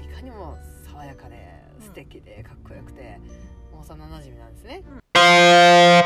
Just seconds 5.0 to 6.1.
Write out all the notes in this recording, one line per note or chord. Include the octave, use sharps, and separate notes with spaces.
C5 F5